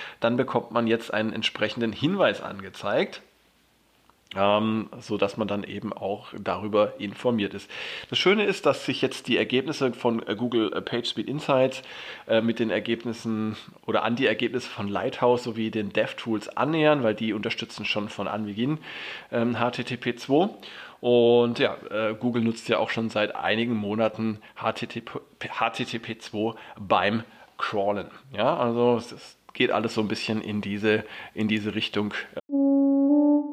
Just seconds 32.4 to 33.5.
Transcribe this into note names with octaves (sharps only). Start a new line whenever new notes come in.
C#4
D4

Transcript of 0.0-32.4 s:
dann bekommt man jetzt einen entsprechenden Hinweis angezeigt ähm, so man dann eben auch darüber informiert ist. Das Schöne ist, dass sich jetzt die Ergebnisse von äh, Google äh, PageSpeed Insights äh, mit den Ergebnissen oder an die Ergebnisse von Lighthouse sowie den DevTools annähern, weil die unterstützen schon von Anbeginn ähm, HTTP 2. Und ja, äh, Google nutzt ja auch schon seit einigen Monaten HTTP, HTTP 2 beim Crawlen. Ja, also es ist geht alles so ein bisschen in diese, in diese Richtung äh,